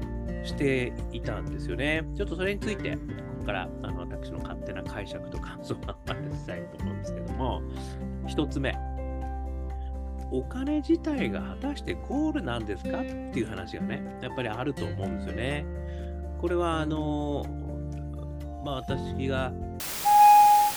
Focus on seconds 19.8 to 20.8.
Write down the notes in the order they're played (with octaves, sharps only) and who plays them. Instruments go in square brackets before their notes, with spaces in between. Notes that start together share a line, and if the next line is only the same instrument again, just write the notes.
[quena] G#5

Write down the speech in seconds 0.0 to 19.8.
していたんですよね。ちょっとそれについて、ここからあの私の勝手な解釈と感想を話したいと思うんですけども、一つ目、お金自体が果たしてゴールなんですかっていう話がね、やっぱりあると思うんですよね。これは、あの、まあ、私が、